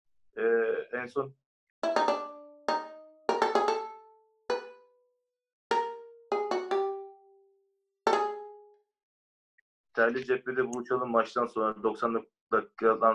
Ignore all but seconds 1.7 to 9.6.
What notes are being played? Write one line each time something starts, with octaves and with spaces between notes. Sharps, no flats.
E4
D#4
D4
D#4
A#4
A4
G#4
A4
B4
A#4
G#4
F#4
G4
A4
G#4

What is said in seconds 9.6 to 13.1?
Terli cephede buluşalım maçtan sonra 90 dakikadan